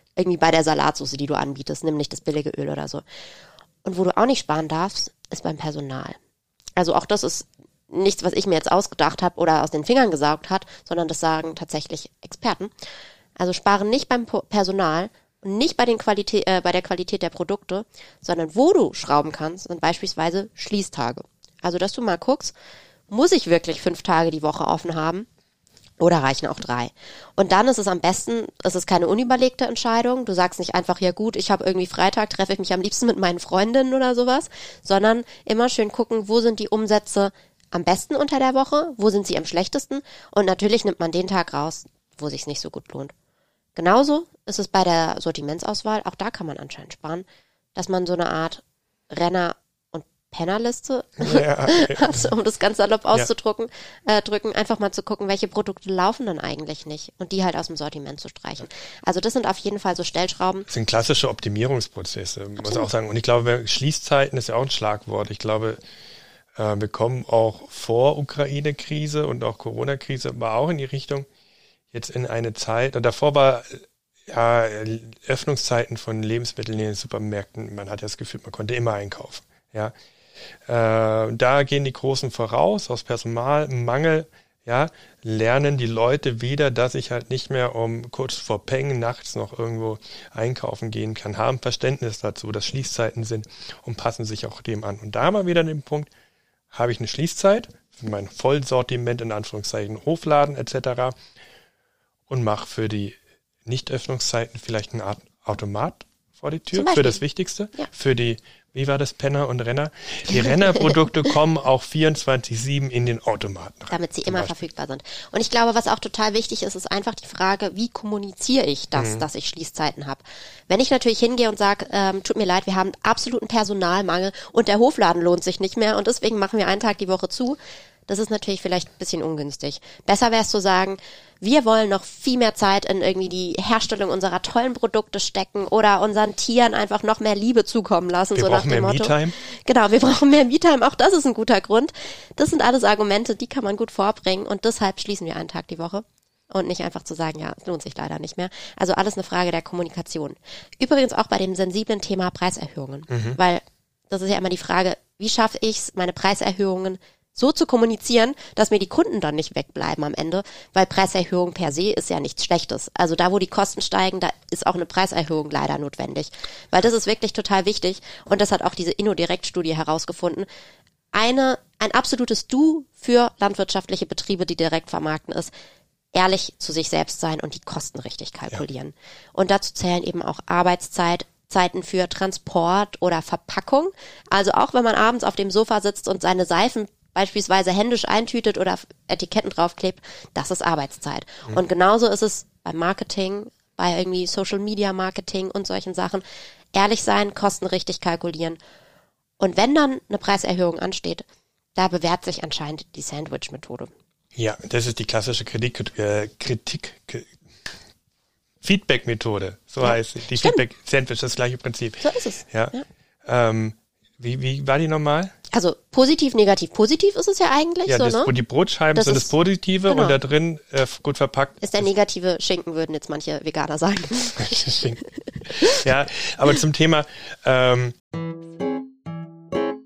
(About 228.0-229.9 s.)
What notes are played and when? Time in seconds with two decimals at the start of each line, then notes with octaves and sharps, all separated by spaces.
228.13 E3
228.60 C4 E4 G#4 C#5
229.06 E3
229.52 C4 E4 G#4 C#5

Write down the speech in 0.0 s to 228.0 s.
irgendwie bei der Salatsauce, die du anbietest, nimm nicht das billige Öl oder so. Und wo du auch nicht sparen darfst, ist beim Personal. Also auch das ist nichts, was ich mir jetzt ausgedacht habe oder aus den Fingern gesaugt hat, sondern das sagen tatsächlich Experten. Also sparen nicht beim Personal und nicht bei, den Qualität, äh, bei der Qualität der Produkte, sondern wo du schrauben kannst, sind beispielsweise Schließtage. Also dass du mal guckst, muss ich wirklich fünf Tage die Woche offen haben? Oder reichen auch drei? Und dann ist es am besten, es ist keine unüberlegte Entscheidung. Du sagst nicht einfach, ja gut, ich habe irgendwie Freitag, treffe ich mich am liebsten mit meinen Freundinnen oder sowas, sondern immer schön gucken, wo sind die Umsätze am besten unter der Woche, wo sind sie am schlechtesten und natürlich nimmt man den Tag raus, wo sich's nicht so gut lohnt. Genauso ist es bei der Sortimentsauswahl, auch da kann man anscheinend sparen, dass man so eine Art Renner Pennerliste, ja, okay. um das ganz salopp auszudrücken, ja. äh, drücken, einfach mal zu gucken, welche Produkte laufen dann eigentlich nicht und die halt aus dem Sortiment zu streichen. Also das sind auf jeden Fall so Stellschrauben. Das sind klassische Optimierungsprozesse, Absolut. muss ich auch sagen. Und ich glaube, Schließzeiten ist ja auch ein Schlagwort. Ich glaube, äh, wir kommen auch vor Ukraine-Krise und auch Corona-Krise, aber auch in die Richtung jetzt in eine Zeit, und davor war ja, Öffnungszeiten von Lebensmitteln in den Supermärkten, man hat ja das Gefühl, man konnte immer einkaufen. Ja, äh, da gehen die Großen voraus, aus Personalmangel, ja, lernen die Leute wieder, dass ich halt nicht mehr um kurz vor Peng nachts noch irgendwo einkaufen gehen kann, haben Verständnis dazu, dass Schließzeiten sind und passen sich auch dem an. Und da wir wieder den Punkt, habe ich eine Schließzeit für mein Vollsortiment in Anführungszeichen Hofladen etc. und mache für die Nichtöffnungszeiten vielleicht eine Art Automat vor die Tür für das Wichtigste, ja. für die wie war das, Penner und Renner? Die Rennerprodukte kommen auch 24-7 in den Automaten rein. Damit sie immer Beispiel. verfügbar sind. Und ich glaube, was auch total wichtig ist, ist einfach die Frage, wie kommuniziere ich das, mhm. dass ich Schließzeiten habe? Wenn ich natürlich hingehe und sage, ähm, tut mir leid, wir haben absoluten Personalmangel und der Hofladen lohnt sich nicht mehr und deswegen machen wir einen Tag die Woche zu, das ist natürlich vielleicht ein bisschen ungünstig. Besser wäre es zu sagen, wir wollen noch viel mehr Zeit in irgendwie die Herstellung unserer tollen Produkte stecken oder unseren Tieren einfach noch mehr Liebe zukommen lassen. Wir so brauchen nach dem mehr Me-Time. Genau, wir brauchen mehr Me-Time. Auch das ist ein guter Grund. Das sind alles Argumente, die kann man gut vorbringen und deshalb schließen wir einen Tag die Woche. Und nicht einfach zu sagen, ja, es lohnt sich leider nicht mehr. Also alles eine Frage der Kommunikation. Übrigens auch bei dem sensiblen Thema Preiserhöhungen. Mhm. Weil das ist ja immer die Frage, wie schaffe ich es, meine Preiserhöhungen so zu kommunizieren, dass mir die Kunden dann nicht wegbleiben am Ende, weil Preiserhöhung per se ist ja nichts Schlechtes. Also da, wo die Kosten steigen, da ist auch eine Preiserhöhung leider notwendig, weil das ist wirklich total wichtig und das hat auch diese Inno-Direkt-Studie herausgefunden. Eine, ein absolutes Du für landwirtschaftliche Betriebe, die direkt vermarkten ist, ehrlich zu sich selbst sein und die Kosten richtig kalkulieren. Ja. Und dazu zählen eben auch Arbeitszeit, Zeiten für Transport oder Verpackung. Also auch wenn man abends auf dem Sofa sitzt und seine Seifen beispielsweise händisch eintütet oder Etiketten draufklebt, das ist Arbeitszeit. Mhm. Und genauso ist es beim Marketing, bei irgendwie Social Media Marketing und solchen Sachen. Ehrlich sein, Kosten richtig kalkulieren. Und wenn dann eine Preiserhöhung ansteht, da bewährt sich anscheinend die Sandwich-Methode. Ja, das ist die klassische Kritik, äh, Kritik, Feedback-Methode, so ja, heißt sie. Die Feedback-Sandwich, das gleiche Prinzip. So ist es. Ja. ja. Ähm, wie, wie war die nochmal? Also positiv, negativ. Positiv ist es ja eigentlich ja, so, das, ne? Die Brotscheiben das sind das Positive genau. und da drin äh, gut verpackt. Ist der negative Schinken, würden jetzt manche Veganer sagen. Ja, aber zum Thema ähm,